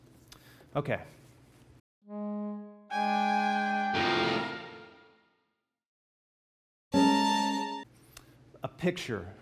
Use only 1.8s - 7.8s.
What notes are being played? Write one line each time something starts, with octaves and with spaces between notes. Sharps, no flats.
G#3
G#3 D4 G5 G#5
F2 A2 A#4 F5
G#3 C#4 A5 A#5